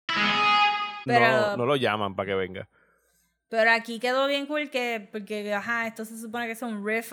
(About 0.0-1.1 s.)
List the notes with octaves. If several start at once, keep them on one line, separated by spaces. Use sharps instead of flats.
E4
G#3
B3
G#4